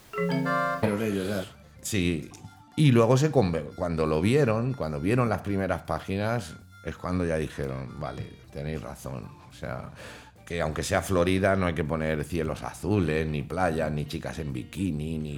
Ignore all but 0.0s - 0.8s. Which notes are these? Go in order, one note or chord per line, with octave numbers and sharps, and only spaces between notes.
F3 G#4
D3 C4 E5
C5 D5 F5